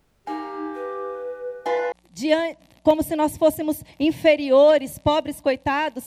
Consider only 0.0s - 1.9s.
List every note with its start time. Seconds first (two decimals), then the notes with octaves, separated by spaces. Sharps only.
0.27 A#3 D#4 G4 G#5
0.75 B4
1.66 D4 F4 B4 G#5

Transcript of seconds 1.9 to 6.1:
como se nós fôssemos inferiores, pobres coitados,